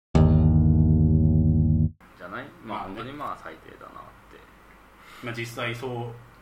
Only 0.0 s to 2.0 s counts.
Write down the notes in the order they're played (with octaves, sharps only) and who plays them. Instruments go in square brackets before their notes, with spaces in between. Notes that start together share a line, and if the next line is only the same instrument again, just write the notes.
[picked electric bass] G1 D#2